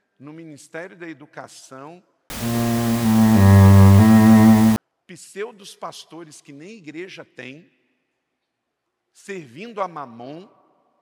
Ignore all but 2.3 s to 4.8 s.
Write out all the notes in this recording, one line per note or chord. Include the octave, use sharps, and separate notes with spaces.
A#2
A2
G2
A2